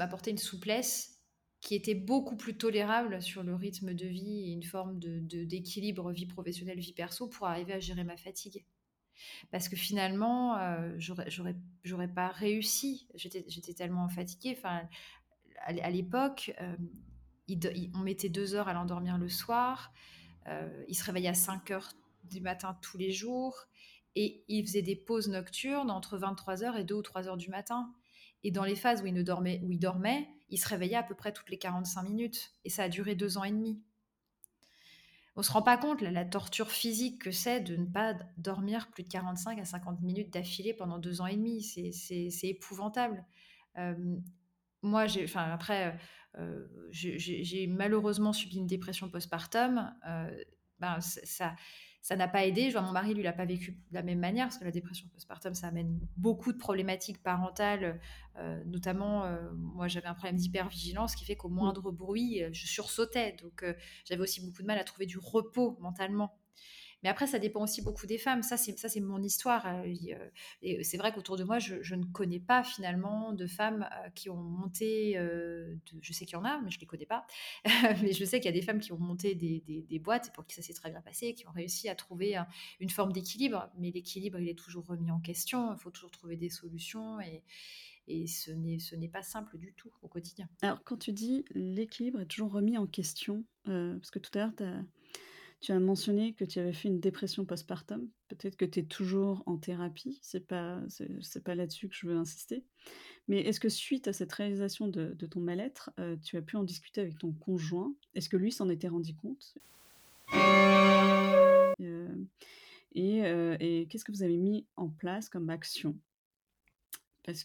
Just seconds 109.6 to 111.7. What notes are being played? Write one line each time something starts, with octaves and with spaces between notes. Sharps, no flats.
G3 C#5
C#5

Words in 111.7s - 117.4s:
Heu et heu et qu'est-ce que vous avez mis en place comme action? Parce